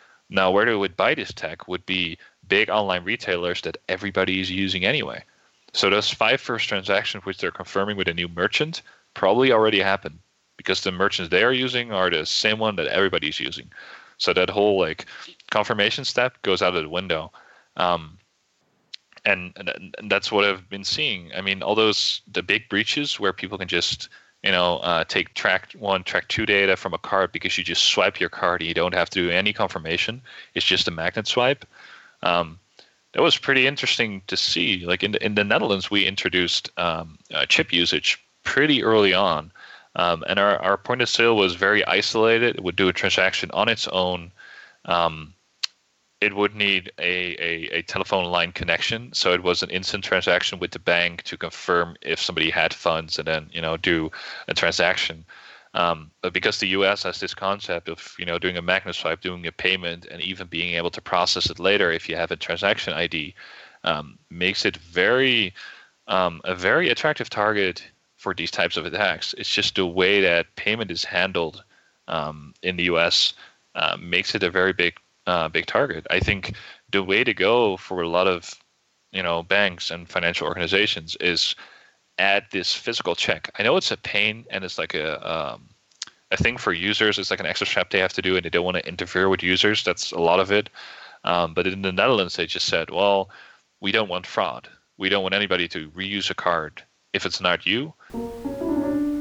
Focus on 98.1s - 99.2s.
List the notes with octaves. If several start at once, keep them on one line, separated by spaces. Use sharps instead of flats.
A#3
C#4
E4
D4
C#4
D4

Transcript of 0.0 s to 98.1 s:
Now where they would buy this tech would be big online retailers that everybody is using anyway. So those five first transactions, which they're confirming with a new merchant, probably already happened because the merchants they are using are the same one that everybody's using. So that whole like confirmation step goes out of the window. Um, and, and that's what I've been seeing. I mean, all those the big breaches where people can just you know uh, take track one, track two data from a card because you just swipe your card and you don't have to do any confirmation. It's just a magnet swipe. Um, that was pretty interesting to see. Like in the, in the Netherlands, we introduced um, uh, chip usage pretty early on, um, and our, our point of sale was very isolated. It would do a transaction on its own. Um, it would need a, a, a, telephone line connection. So it was an instant transaction with the bank to confirm if somebody had funds and then, you know, do a transaction. Um, but because the US has this concept of, you know, doing a magnet swipe, doing a payment, and even being able to process it later if you have a transaction ID, um, makes it very um, a very attractive target for these types of attacks. It's just the way that payment is handled um, in the US uh, makes it a very big uh, big target. I think the way to go for a lot of you know banks and financial organizations is add this physical check. I know it's a pain and it's like a um, a thing for users. It's like an extra step they have to do, and they don't want to interfere with users. That's a lot of it. Um, but in the Netherlands, they just said, well, we don't want fraud. We don't want anybody to reuse a card if it's not you.